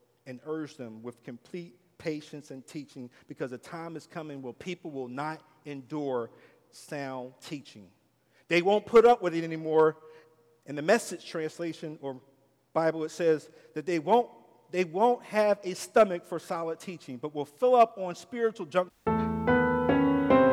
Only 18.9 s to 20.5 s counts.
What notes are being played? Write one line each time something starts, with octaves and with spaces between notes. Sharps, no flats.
E2 A3 A4
D#3 B3 B4
D#3 C#4 C#5
C3 C4 C5